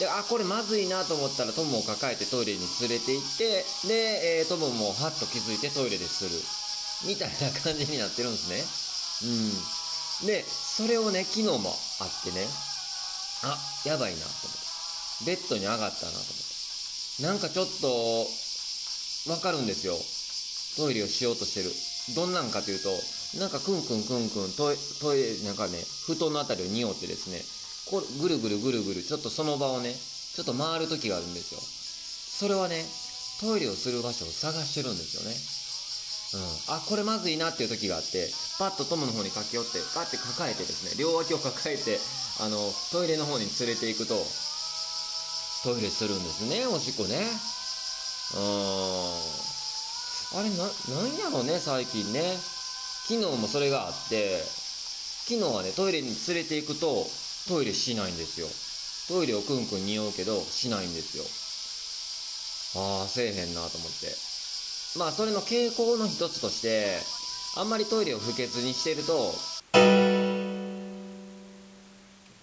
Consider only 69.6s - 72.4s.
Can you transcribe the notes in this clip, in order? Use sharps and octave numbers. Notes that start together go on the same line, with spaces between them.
G3 D#4 F#4 A4 B4 F5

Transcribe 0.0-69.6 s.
で、あ、これまずいなと思ったらトムを抱えてトイレに連れて行って、で、えートムもハッと気づいてトイレでする。みたいな感じになってるんですね。うん。で、それをね、昨日もあってね、あ、やばいなと思って。ベッドに上がったなと思って。なんかちょっと、わかるんですよ。トイレをしようとしてる。どんなんかというと、なんかクンクンクンクントイレ、なんかね、布団のあたりを匂ってですね、こうぐるぐるぐるぐる、ちょっとその場をね、ちょっと回る時があるんですよ。それはね、トイレをする場所を探してるんですよね。うん。あ、これまずいなっていう時があって、パッとトムの方に駆け寄って、パッて抱えてですね、両脇を抱えて、あの、トイレの方に連れて行くと、トイレするんですね、おしっこね。うん。あれ、な、なんやろね、最近ね。昨日もそれがあって、昨日はね、トイレに連れて行くと、トイレしないんですよ。トイレをクンクン匂うけど、しないんですよ。ああ、せえへんなと思って。まあ、それの傾向の一つとして、あんまりトイレを不潔にしてると、